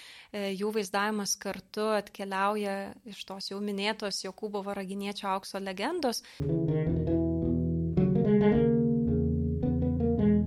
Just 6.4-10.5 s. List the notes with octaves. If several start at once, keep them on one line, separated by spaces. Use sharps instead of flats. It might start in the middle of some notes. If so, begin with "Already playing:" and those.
Already playing: D#2 C#3
E3
D#3
E2 B2 E3
D#3
E3
E2 B2
D#2 C#3 F#3
A#3
G#3
G#3
D#2 C#3 A#3
E2 C#3
E2 C#3 B3
B3
A#3
E2 B2 G#3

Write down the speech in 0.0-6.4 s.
e, jų vaizdavimas kartu atkeliauja iš tos jau minėtos Jokūbo varaginiečio aukso legendos,